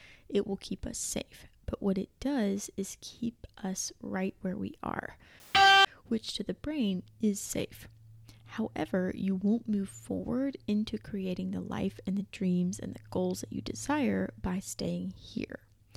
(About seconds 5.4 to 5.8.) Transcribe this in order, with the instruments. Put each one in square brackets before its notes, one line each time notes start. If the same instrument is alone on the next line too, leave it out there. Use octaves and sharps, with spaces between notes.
[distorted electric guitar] G4